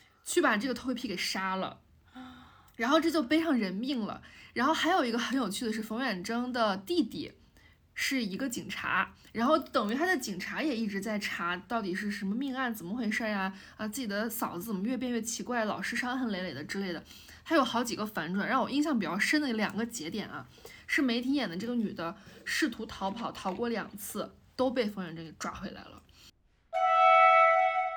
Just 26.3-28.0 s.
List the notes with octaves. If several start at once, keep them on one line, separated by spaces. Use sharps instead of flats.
E5 F#5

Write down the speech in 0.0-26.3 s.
去把这个偷窥癖给杀了。然后这就背上人命了。然后还有一个很有趣的是，冯远征的弟弟是一个警察，然后等于他的警察也一直在查到底是什么命案，怎么回事呀？啊，自己的嫂子怎么越变越奇怪，老是伤痕累累的之类的。他有好几个反转，让我印象比较深的两个节点啊，是梅婷演的这个女的试图逃跑，逃过两次，都被冯远征给抓回来了。